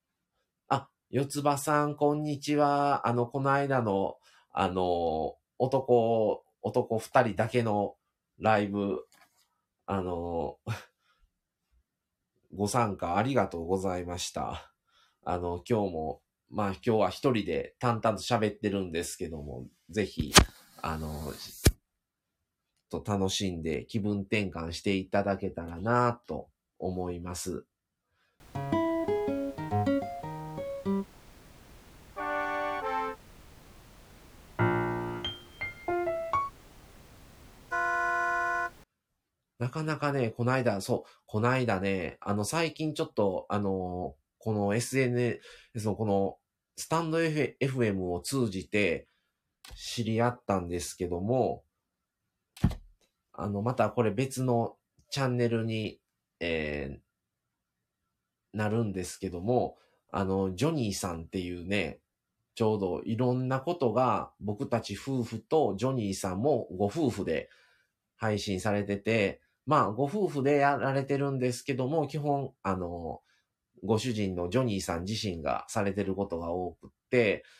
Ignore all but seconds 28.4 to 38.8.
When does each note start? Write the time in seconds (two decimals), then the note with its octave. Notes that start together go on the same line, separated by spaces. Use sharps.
28.55 C#3
28.72 E4
29.08 G#4
29.27 C#4
29.58 D#3
29.71 G#2
29.86 C#4
30.02 F5
30.23 D#3
30.57 C#5
30.85 G3
32.16 D4 G4 D5 F#5 C#6
32.81 C4 A4
34.59 A#1
35.25 G7
35.61 C7
35.88 F4
36.06 E5
36.33 C#6
37.72 F4 B4